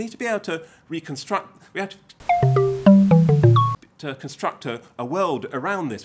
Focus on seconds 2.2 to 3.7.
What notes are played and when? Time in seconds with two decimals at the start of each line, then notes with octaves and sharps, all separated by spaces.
2.29 F5
2.43 C3
2.56 G4
2.86 G3
3.11 E3
3.29 D3
3.43 A#2
3.56 C#6